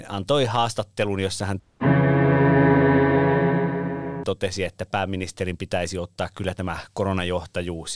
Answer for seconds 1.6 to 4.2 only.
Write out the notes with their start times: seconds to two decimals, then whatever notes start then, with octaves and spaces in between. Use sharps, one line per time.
1.81 F2 C#3 E3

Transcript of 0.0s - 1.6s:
antoi haastattelun, jossa hän